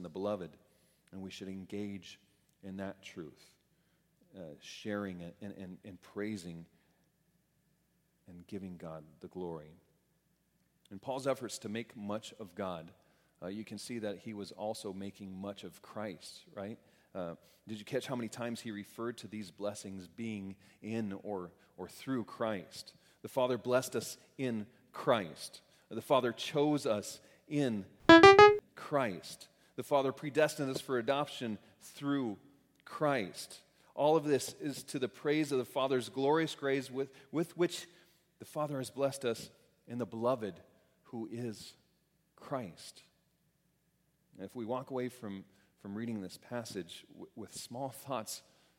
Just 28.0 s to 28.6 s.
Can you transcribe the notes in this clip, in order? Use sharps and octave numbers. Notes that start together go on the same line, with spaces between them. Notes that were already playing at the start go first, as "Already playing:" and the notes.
E4
G4
G#4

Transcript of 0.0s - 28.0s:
in the beloved. And we should engage in that truth, uh, sharing it and, and, and praising and giving God the glory. In Paul's efforts to make much of God, uh, you can see that he was also making much of Christ, right? Uh, did you catch how many times he referred to these blessings being in or, or through Christ? The Father blessed us in Christ. The Father chose us in